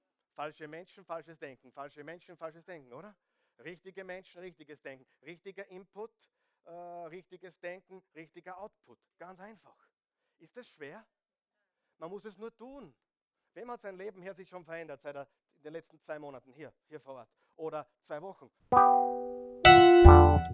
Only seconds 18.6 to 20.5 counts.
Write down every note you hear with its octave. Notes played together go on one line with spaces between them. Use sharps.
B3 G4
F4 E5 F#5
E2 D3 G3